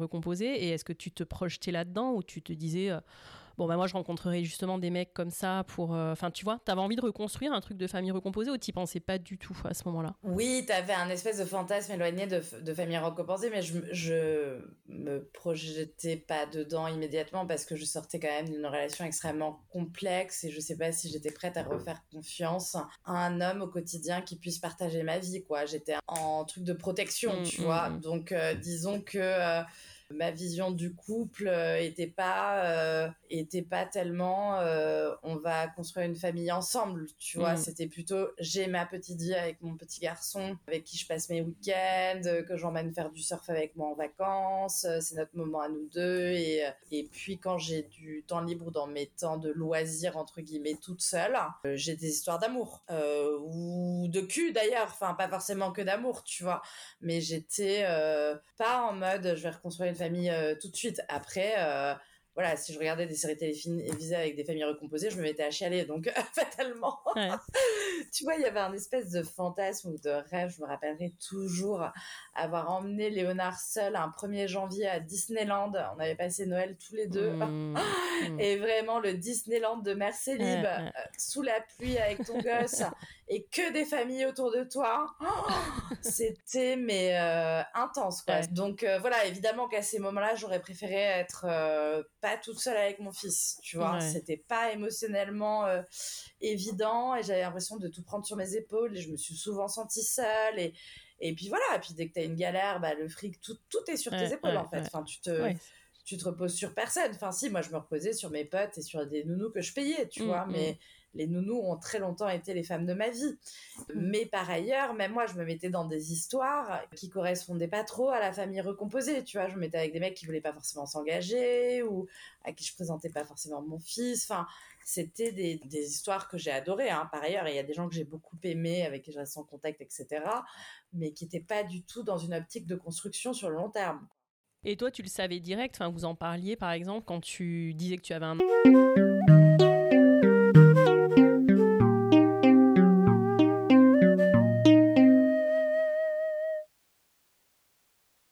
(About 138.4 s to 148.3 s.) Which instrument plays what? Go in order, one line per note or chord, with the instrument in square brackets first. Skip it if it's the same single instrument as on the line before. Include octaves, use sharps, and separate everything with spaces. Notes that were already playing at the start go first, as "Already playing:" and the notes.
Already playing: [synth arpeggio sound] F#4
[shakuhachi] A#4
[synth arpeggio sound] C4
[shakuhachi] C5
[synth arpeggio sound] G3 [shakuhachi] D5
[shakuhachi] F#5
[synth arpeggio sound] D#3 [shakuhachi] D#5
[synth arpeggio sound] F#4 [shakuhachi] D#5
[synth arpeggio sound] C4 [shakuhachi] D5
[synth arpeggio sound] G3 [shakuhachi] A#4
[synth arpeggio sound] D#3 [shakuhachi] A#4
[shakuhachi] C5
[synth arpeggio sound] F#4 [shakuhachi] A#4
[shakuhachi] A#4
[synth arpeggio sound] C4
G3
[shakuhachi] A4
[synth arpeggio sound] A#2 [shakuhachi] G4
[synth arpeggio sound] D#4
C4
F#3
A#2
D#4
[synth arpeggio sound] C4 [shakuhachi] C5
[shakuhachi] D5
[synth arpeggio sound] F#3
[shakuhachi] D5
[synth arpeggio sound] A#2
[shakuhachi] D#5
[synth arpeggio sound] D#4
C4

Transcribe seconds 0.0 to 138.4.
recomposée? Et est-ce que tu te projetais là-dedans ou tu te disais euh, bon bah moi je rencontrerai justement des mecs comme ça pour euh, enfin tu vois t'avais envie de reconstruire un truc de famille recomposée ou t'y pensais pas du tout à ce moment-là? Oui t'avais un espèce de fantasme éloigné de, de famille recomposée mais je, je me projetais pas dedans immédiatement parce que je sortais quand même d'une relation extrêmement complexe et je sais pas si j'étais prête à refaire confiance à un homme au quotidien qui puisse partager ma vie quoi. J'étais en truc de protection mmh, tu vois. mmh, mmh. donc euh, disons que euh, ma vision du couple euh, était pas euh, était pas tellement euh, on va construire une famille ensemble tu vois. Mm. c'était plutôt j'ai ma petite vie avec mon petit garçon avec qui je passe mes week-ends que j'emmène faire du surf avec moi en vacances c'est notre moment à nous deux. Et et puis quand j'ai du temps libre dans mes temps de loisirs entre guillemets toute seule j'ai des histoires d'amour. Ou de cul d'ailleurs. Enfin pas forcément que d'amour tu vois. Mais j'étais pas en mode je vais reconstruire une famille euh, tout de suite. Après, euh, voilà, si je regardais des séries télévisées avec des familles recomposées, je me mettais à chialer. Donc, fatalement, tu vois, il y avait un espèce de fantasme ou de rêve. Je me rappellerai toujours avoir emmené Léonard seul un 1er janvier à Disneyland. On avait passé Noël tous les deux. Mmh. Et vraiment, le Disneyland de Mercélib, euh, sous la pluie avec ton gosse et que des familles autour de toi. C'était, mais euh, intense, quoi. Donc, euh, voilà, évidemment qu'à ces moments-là, j'aurais préféré être pas toute seule avec mon fils, tu vois. C'était pas émotionnellement euh, évident et j'avais l'impression de tout prendre sur mes épaules et je me suis souvent sentie seule et et puis voilà, et puis dès que t'as une galère, bah le fric tout tout est sur tes épaules en fait. Enfin, tu te tu te reposes sur personne. Enfin si, moi je me reposais sur mes potes et sur des nounous que je payais, tu mm, vois, mais les nounous ont très longtemps été les femmes de ma vie. Mais par ailleurs, même moi, je me mettais dans des histoires qui correspondaient pas trop à la famille recomposée. Tu vois, je me mettais avec des mecs qui voulaient pas forcément s'engager ou à qui je présentais pas forcément mon fils. Enfin, c'était des, histoires que j'ai adorées. Hein. Par ailleurs, il y a des gens que j'ai beaucoup aimés, avec qui je reste en contact, etc. Mais qui n'étaient pas du tout dans une optique de construction sur le long terme. Et toi, tu le savais direct, enfin, vous en parliez par exemple quand tu disais que tu avais un